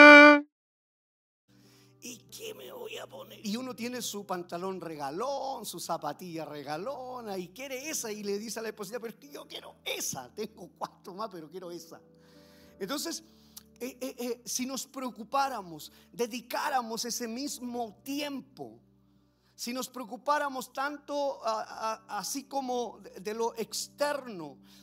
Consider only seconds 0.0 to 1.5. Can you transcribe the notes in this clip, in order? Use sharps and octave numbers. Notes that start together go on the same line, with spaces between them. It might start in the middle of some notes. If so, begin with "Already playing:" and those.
Already playing: D4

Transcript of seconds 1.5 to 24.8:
¿Y qué me voy a poner? Y uno tiene su pantalón regalón, su zapatilla regalona y quiere esa y le dice a la esposa, pero yo quiero esa, tengo cuatro más, pero quiero esa. Entonces, eh, eh, eh, si nos preocupáramos, dedicáramos ese mismo tiempo si nos preocupáramos tanto así como de, lo externo,